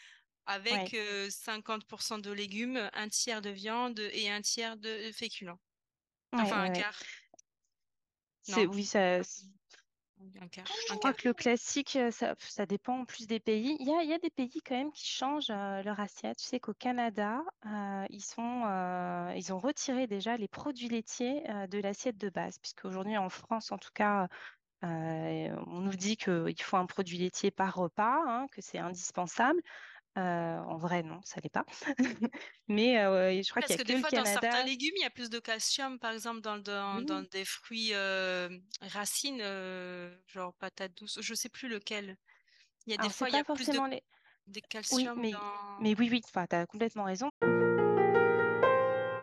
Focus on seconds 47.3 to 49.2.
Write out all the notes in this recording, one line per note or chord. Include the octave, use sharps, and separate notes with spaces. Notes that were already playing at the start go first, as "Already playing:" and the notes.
A#2 F3 A#4
A#4
G#4
G4
A#4
A#4
C5